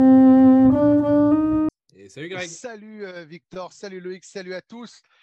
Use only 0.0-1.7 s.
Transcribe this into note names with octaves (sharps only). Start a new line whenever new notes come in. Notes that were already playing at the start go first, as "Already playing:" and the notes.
Already playing: C4
D4
D4
D#4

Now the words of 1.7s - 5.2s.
Et salut Greg. Salut euh, Victor, salut Loïc, salut à tous.